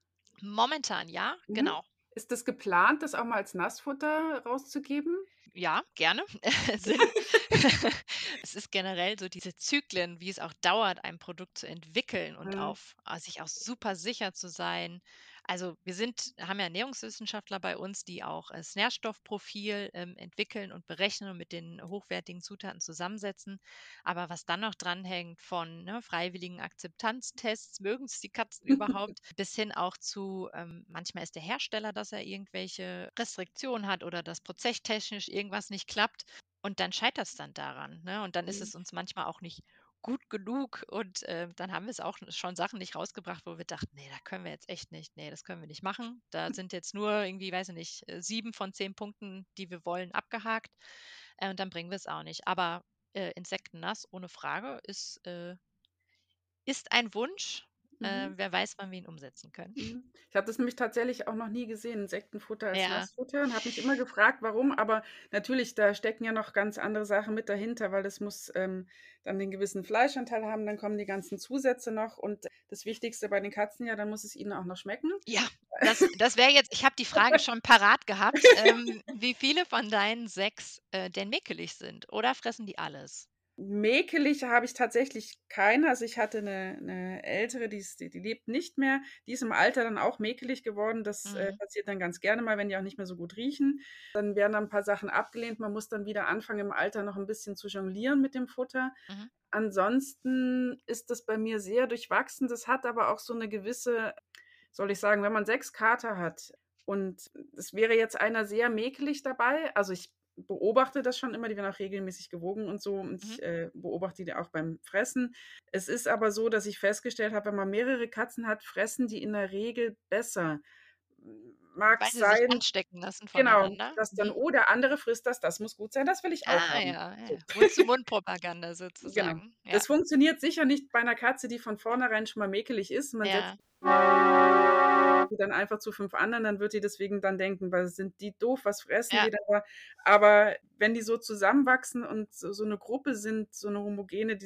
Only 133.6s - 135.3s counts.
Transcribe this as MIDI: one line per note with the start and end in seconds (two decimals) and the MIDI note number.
133.85 135.22 55
133.85 135.22 61
133.85 135.22 66
133.85 135.22 67